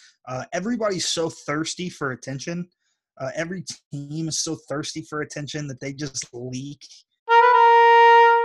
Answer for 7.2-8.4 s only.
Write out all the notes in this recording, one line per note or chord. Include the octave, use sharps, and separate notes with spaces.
A#4
B4
A#4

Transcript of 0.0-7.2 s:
Uh, everybody's so thirsty for attention. Uh, every team is so thirsty for attention that they just leak